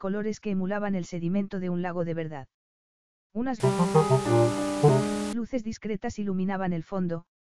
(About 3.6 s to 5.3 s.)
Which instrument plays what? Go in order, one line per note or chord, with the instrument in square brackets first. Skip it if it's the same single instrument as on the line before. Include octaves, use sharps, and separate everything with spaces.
[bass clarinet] C3 [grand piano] G3
[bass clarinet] F3
[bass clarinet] D#3 [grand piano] G#4
[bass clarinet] C3
[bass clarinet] A#2 [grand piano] D4
[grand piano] D4
[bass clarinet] D3
[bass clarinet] C3 [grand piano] G#3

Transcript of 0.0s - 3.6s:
colores que emulaban el sedimento de un lago de verdad. Unas